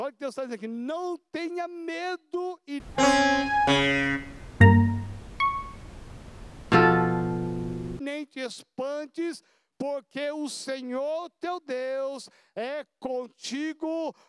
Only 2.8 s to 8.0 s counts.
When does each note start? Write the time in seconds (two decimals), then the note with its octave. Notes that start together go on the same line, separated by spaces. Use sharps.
2.98 C4 C#4 G#5
3.67 C#3
4.60 G2 A#3 A#5
5.40 C#6
6.72 B2 F3 A4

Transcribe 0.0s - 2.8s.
Olha o que Deus está dizendo aqui: não tenha medo e